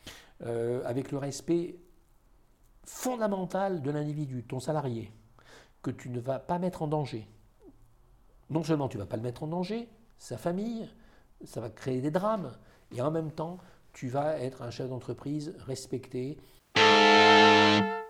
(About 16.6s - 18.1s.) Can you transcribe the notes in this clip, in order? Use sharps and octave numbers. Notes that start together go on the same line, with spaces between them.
G#2 A4 F5